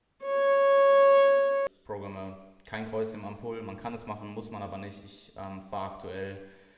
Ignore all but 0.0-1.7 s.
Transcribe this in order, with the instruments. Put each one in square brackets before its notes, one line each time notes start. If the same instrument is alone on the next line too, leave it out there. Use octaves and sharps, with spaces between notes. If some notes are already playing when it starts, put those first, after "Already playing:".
[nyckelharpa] C#5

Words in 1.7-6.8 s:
programme kein Kreuz im Ampull. Man kann es machen, muss man aber nicht. Ich ähm, fahre aktuell